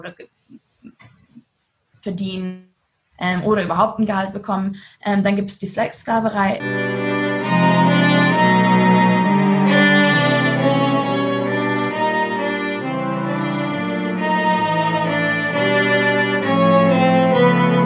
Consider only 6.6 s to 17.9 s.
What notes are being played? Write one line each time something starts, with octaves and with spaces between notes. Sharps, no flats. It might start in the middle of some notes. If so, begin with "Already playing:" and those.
Already playing: B2 G3 D4 D5
D4 D5
C3 F3 G#3 D#4 D#5
D4 D5
B2 F#3 A3 D#4 D#5
D3 G3
D4 D5
C3 E3 A3
C#4 C#5
B2 G3 C#4 C#5
D4 D5
A#2 G3 D#4 D#5
D4 D5
C#3 E3 G3 C4 C5
D4 D5
A#2 F#3 A3
D#4 D#5
A2 E3 A3
D4 D5
B2 G3 D4 D5
A2 F3 A3 C#4 C#5
C4 C5
C#3 F3 A3 B3 B4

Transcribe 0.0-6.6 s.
oder verdienen ähm, oder überhaupt ein Gehalt bekommen. Ähm, dann gibt es die Sexsklaverei,